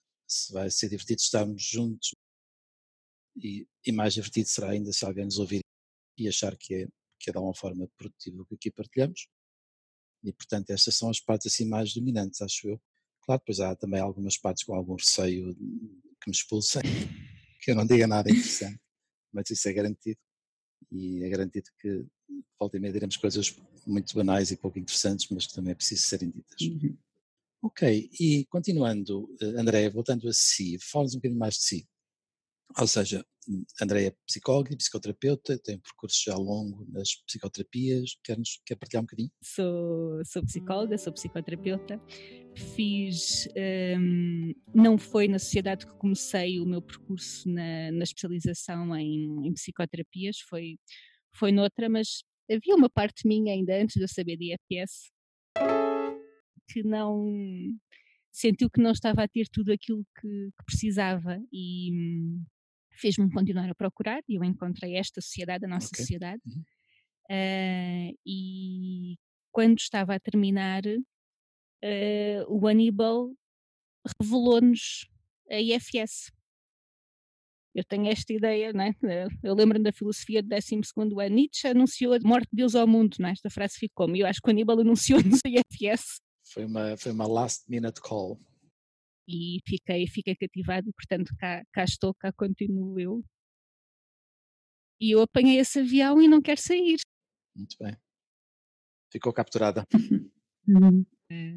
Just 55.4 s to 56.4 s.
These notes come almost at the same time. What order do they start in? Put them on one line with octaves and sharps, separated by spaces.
E5 C#4 G#4 A4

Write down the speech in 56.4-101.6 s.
que não sentiu que não estava a ter tudo aquilo que, que precisava e hum, fez-me continuar a procurar e eu encontrei esta sociedade, a nossa okay. sociedade uh, e quando estava a terminar uh, o Aníbal revelou-nos a IFS eu tenho esta ideia, né? eu lembro-me da filosofia do 12 ano, Nietzsche anunciou a morte de Deus ao mundo, né? esta frase ficou-me, eu acho que o Aníbal anunciou-nos a IFS. Foi uma, foi uma last minute call. E fiquei, fiquei cativado e portanto cá, cá estou, cá continuo eu. E eu apanhei esse avião e não quero sair. Muito bem. Ficou capturada. Uhum.